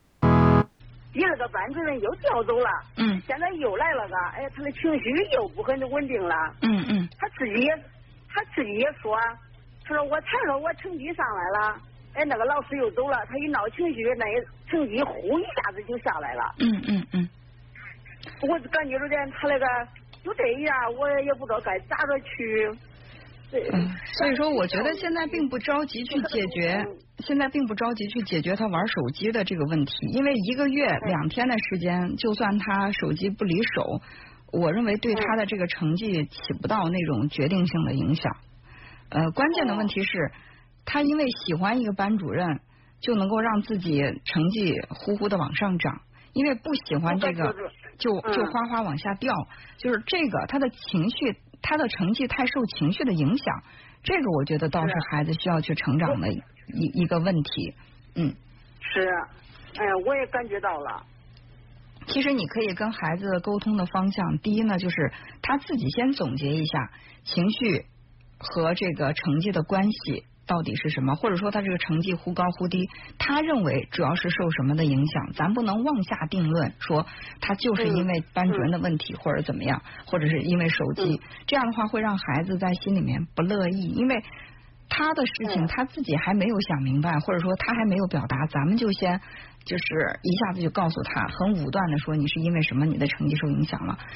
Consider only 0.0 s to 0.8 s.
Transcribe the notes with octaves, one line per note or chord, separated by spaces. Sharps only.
E2 B2 G#3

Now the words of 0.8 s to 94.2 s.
第二个班主任又调走了，嗯，现在又来了个，哎，他的情绪又不很稳定了，嗯嗯，他自己也，他自己也说，他说我才说我成绩上来了，哎，那个老师又走了，他一闹情绪，那成绩呼一下子就下来了，嗯嗯嗯，我感觉着点他那个就这样，我也不知道该咋着去，嗯，所以说我觉得现在并不着急去解决，现在并不着急去解决他玩手机的这个问题，因为一个月两天的时间，就算他手机不离手，我认为对他的这个成绩起不到那种决定性的影响。呃，关键的问题是，他因为喜欢一个班主任，就能够让自己成绩呼呼的往上涨，因为不喜欢这个，就就哗哗往下掉，就是这个他的情绪。他的成绩太受情绪的影响，这个我觉得倒是孩子需要去成长的一一个问题。嗯，是，哎呀，我也感觉到了。其实你可以跟孩子沟通的方向，第一呢，就是他自己先总结一下情绪和这个成绩的关系。到底是什么？或者说他这个成绩忽高忽低，他认为主要是受什么的影响？咱不能妄下定论，说他就是因为班主任的问题，或者怎么样，或者是因为手机，这样的话会让孩子在心里面不乐意，因为他的事情他自己还没有想明白，或者说他还没有表达，咱们就先就是一下子就告诉他，很武断的说你是因为什么你的成绩受影响了，